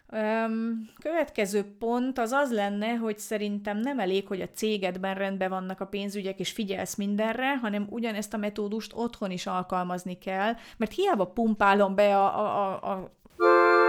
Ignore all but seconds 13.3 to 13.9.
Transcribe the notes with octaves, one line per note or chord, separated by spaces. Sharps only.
F4 A4 C5 D6 F6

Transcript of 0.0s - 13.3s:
Következő pont az az lenne, hogy szerintem nem elég, hogy a cégedben rendben vannak a pénzügyek, és figyelsz mindenre, hanem ugyanezt a metódust otthon is alkalmazni kell, mert hiába pumpálom be a, a, a,